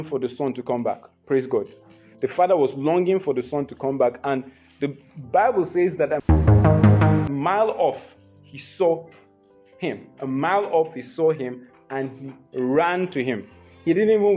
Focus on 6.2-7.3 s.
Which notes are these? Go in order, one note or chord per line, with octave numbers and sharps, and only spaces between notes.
D#2
G#2
D#3
G#2
D#3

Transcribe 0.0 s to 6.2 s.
for the Son to come back. Praise God. The father was longing for the son to come back, and the Bible says that a